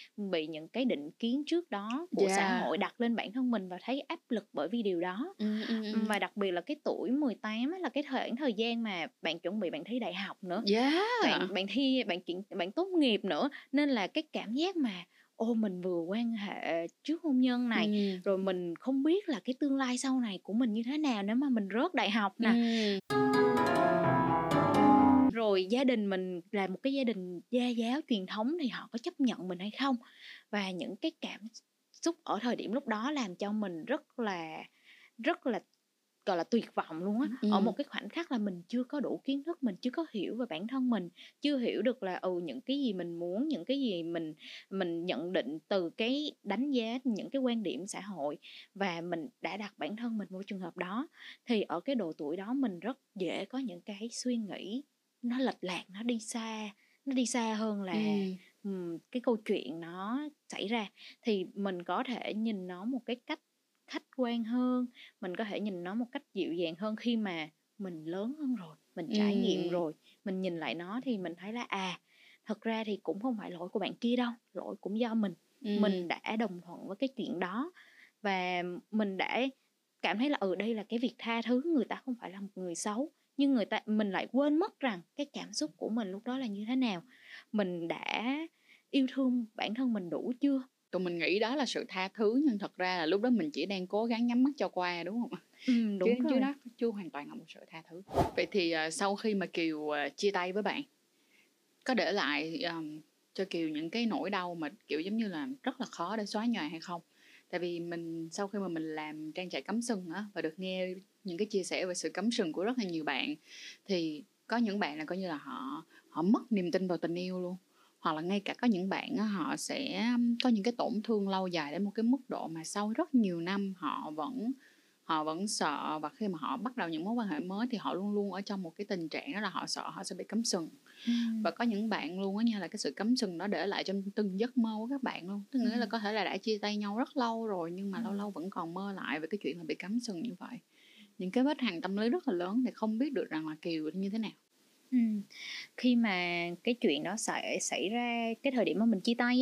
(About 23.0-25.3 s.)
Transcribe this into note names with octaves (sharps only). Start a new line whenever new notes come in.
C3 G#4
B3 G#4
A1 E4
F4
F3 E4
C2
E3
G#1 D4
G#3 C4
F2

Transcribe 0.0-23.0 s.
bị những cái định kiến trước đó của Yeah. xã hội đặt lên bản thân mình và thấy áp lực bởi vì điều đó ừ, ừ, ừ. và đặc biệt là cái tuổi 18 á, là cái thời thời gian mà bạn chuẩn bị bạn thi đại học nữa yeah bạn bạn thi bạn chuyển bạn tốt nghiệp nữa nên là cái cảm giác mà ô mình vừa quan hệ trước hôn nhân này Ừ. rồi mình không biết là cái tương lai sau này của mình như thế nào nếu mà mình rớt đại học nè Ừ.